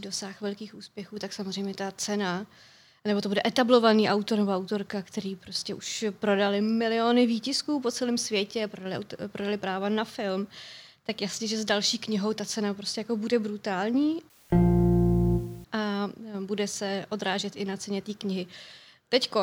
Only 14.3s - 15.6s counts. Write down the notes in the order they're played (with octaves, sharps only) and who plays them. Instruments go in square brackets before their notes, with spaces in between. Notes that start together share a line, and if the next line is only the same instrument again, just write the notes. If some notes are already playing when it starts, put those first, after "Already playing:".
[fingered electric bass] A#1 F3